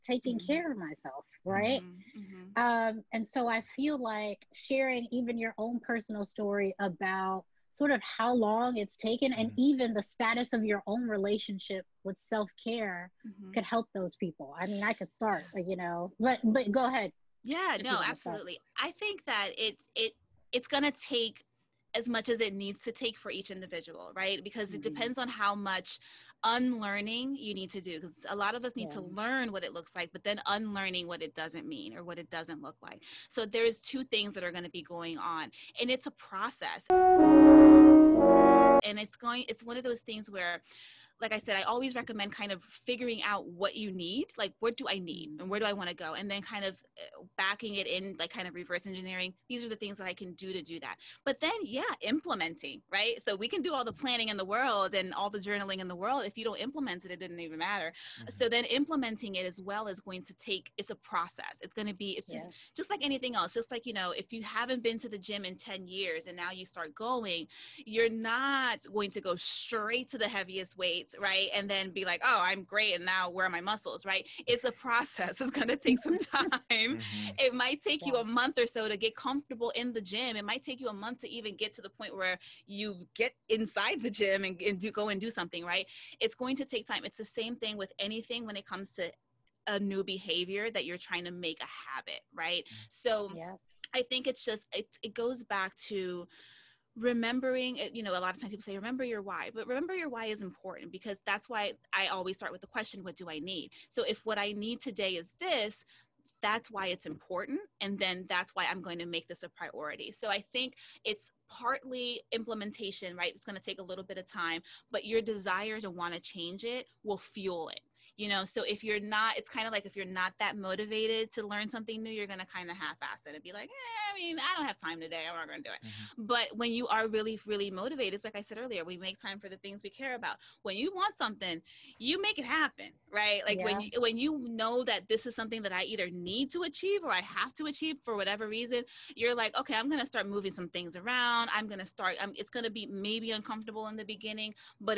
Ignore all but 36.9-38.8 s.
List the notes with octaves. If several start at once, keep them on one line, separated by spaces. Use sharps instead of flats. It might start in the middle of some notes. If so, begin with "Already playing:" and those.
Already playing: F#4
C#3 F#3 C#4 D#4
A#2 F#3 C#4 E4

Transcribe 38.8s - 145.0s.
And it's going. It's one of those things where like I said, I always recommend kind of figuring out what you need, like what do I need and where do I want to go, and then kind of uh, backing it in, like kind of reverse engineering. These are the things that I can do to do that. But then, yeah, implementing, right? So we can do all the planning in the world and all the journaling in the world. If you don't implement it, it didn't even matter. Mm-hmm. So then implementing it as well is going to take. It's a process. It's going to be. It's yeah. just just like anything else. Just like you know, if you haven't been to the gym in ten years and now you start going, you're not going to go straight to the heaviest weights, right? And then be like, oh, I'm great. And now where are my muscles, right? It's a process. It's going to take some time. mm-hmm. It might take yeah. you a month or so to get comfortable in the gym. It might take you a month to even get to the point where you get inside the gym and, and do go and do something, right? It's going to take time. It's the same thing with anything when it comes to a new behavior that you're trying to make a habit, right? Mm-hmm. So yeah. I think it's just it, it goes back to remembering you know a lot of times people say remember your why but remember your why is important because that's why i always start with the question what do i need? So if what i need today is this that's why it's important and then that's why i'm going to make this a priority. So i think it's partly implementation right? It's going to take a little bit of time but your desire to want to change it will fuel it you know? So if you're not it's kind of like if you're not that motivated to learn something new you're going to kind of half-ass it and be like eh, i mean i don't have time today. I'm not going to do it. Mm-hmm. but when you are really really motivated it's like i said earlier we make time for the things we care about. When you want something you make it happen right? Like yeah. when you when you know that this is something that i either need to achieve or i have to achieve for whatever reason you're like okay i'm going to start moving some things around. I'm going to start I'm, it's going to be maybe uncomfortable in the beginning but